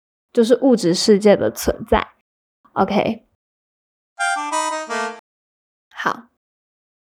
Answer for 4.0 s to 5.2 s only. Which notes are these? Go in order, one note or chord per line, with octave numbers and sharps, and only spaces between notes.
F5 G5
D4
D#4 B5
D#4
A3 A#3